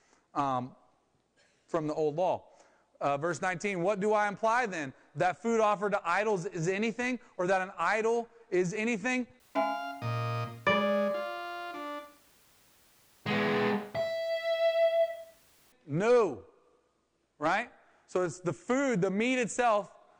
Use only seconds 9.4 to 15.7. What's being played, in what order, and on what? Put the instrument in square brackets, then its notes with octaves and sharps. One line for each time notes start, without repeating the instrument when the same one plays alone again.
[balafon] C#4 E5 G#5 [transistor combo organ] F5
[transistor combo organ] A#2 D#5
[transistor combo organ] G#3 [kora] D5 [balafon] B5
[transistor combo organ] F4
D4
[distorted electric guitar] G#3 B3
E5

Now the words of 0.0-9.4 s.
um, from the old law. Uh, verse 19, what do I imply then? That food offered to idols is anything? Or that an idol is anything?